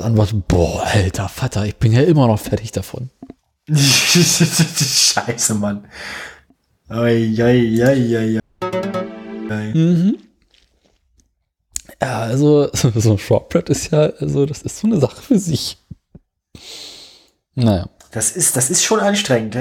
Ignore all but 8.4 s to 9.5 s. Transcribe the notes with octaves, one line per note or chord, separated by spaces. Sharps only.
F#3 A3 E4 G4
F#3
G3
F#3